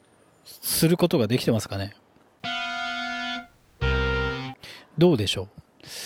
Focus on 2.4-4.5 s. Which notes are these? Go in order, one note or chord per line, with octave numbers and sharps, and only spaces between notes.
B3 F5 F#5
C2 C3 B3 A#4